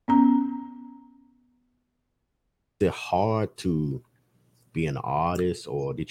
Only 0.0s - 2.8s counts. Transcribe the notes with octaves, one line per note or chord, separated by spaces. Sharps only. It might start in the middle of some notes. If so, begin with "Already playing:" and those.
B3 C#4 A#5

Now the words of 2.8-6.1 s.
it hard to be an artist, or did